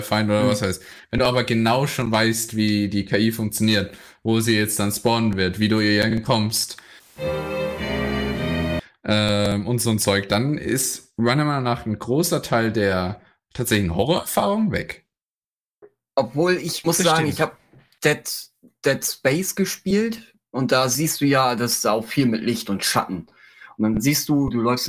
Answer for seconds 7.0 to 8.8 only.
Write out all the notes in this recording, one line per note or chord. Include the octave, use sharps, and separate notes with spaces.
D#2 D#3 G3 C5
C5
C#2 C3 F3 G#3 D5
D5
E2 C3 F3 D#5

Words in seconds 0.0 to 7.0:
Feind oder mhm. was heißt. Wenn du aber genau schon weißt, wie die KI funktioniert, wo sie jetzt dann spawnen wird, wie du ihr entkommst